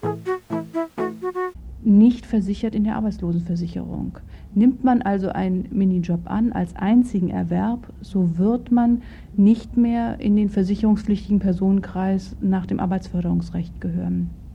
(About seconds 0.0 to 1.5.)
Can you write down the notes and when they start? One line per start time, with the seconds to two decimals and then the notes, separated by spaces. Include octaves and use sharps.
0.03 A2 E3 A3 G#4
0.26 F#4
0.50 A2 E3 A3 E4
0.74 E4
0.98 A2 E3 A3 F#4
1.22 F#4
1.34 F#4